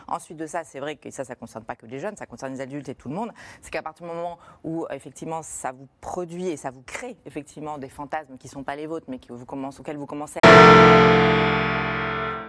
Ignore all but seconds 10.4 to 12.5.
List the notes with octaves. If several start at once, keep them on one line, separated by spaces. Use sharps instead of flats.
C2 A2 D3 F3 A#4 E5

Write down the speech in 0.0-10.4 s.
Ensuite de ça, c'est vrai que ça, ça ne concerne pas que les jeunes, ça concerne les adultes et tout le monde. C'est qu'à partir du moment où effectivement ça vous produit et ça vous crée effectivement des fantasmes qui ne sont pas les vôtres, mais qui vous commencent, auxquels vous commencez